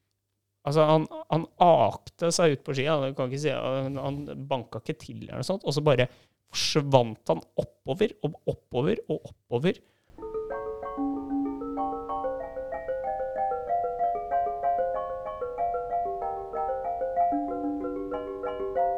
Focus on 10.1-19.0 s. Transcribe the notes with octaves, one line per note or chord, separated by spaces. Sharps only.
E4 A4
A4
C#5 F#5 A#5 C#6
A4
C#5 F#5 A#5 C#6
C#4
E4 G#4
C#4
E4 G#4
A#4
D5 G5 A#5 C#6
A#4
D5 G5 A#5 C#6
C5
E5 G#5
C5
E5 G#5
C5
D#5 G5
C5
D#5 G5
B4
D5 F5
B4
D5 F5
G#4
C#5 F5 G#5 C6
G#4
C#5 F5 G#5 C6
C5
D#5 G#5 C#6
C5
D#5 G#5 C#6
B4
D5 F5 G#5
B4
D5 F5 G#5
G4
A#4 D#5 G5 A#5
G4
A#4 D#5 G5 A#5
C5
F5 G#5
C5
F5 G#5
D4
F#4 B4
D4
F#4 B4
G4
B4 D#5 G#5 C6
G4
B4 D#5 G#5 C6
G4
C5 F5 A#5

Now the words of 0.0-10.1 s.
Altså, han, han akte seg ut på skia. Du kan ikke si, han, han banka ikke til eller noe sånt. Og så bare forsvant han oppover og oppover og oppover.